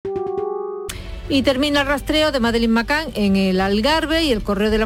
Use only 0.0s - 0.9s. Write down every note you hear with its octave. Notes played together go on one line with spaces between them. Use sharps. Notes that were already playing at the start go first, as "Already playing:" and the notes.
G4
F#4
G4
G#4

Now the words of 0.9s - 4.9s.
Y termina el rastreo de Madeleine McCann en el Algarve y el Correo de la